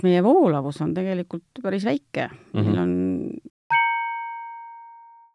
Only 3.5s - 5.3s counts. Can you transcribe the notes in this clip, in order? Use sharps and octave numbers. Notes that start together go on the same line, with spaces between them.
A#5 G6 C#7 F#7